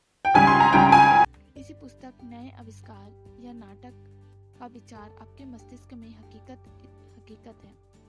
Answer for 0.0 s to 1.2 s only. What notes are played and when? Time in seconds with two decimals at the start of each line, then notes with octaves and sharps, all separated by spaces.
0.25 G5
0.34 C#2 C#3 G3 G#5
0.47 C6
0.60 A#5
0.73 C#2 C#3 G3 G5
0.92 G#5